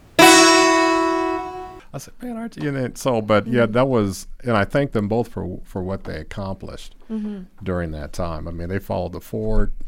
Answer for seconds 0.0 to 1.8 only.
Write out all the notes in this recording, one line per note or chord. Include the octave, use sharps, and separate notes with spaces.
E4 F#4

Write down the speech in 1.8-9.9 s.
I said, man, aren't you? And so, but yeah, mm-hmm. that was, and I thank them both for for what they accomplished mm-hmm. during that time. I mean, they followed the Ford